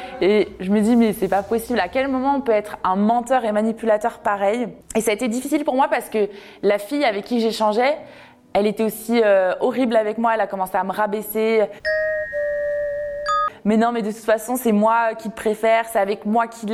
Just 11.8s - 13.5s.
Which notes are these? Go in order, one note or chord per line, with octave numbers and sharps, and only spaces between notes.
D#5 G#6 A#6
D5
D#6 G#6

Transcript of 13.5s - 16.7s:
Mais non, mais de toute façon, c'est moi qui te préfère, c'est avec moi qu'il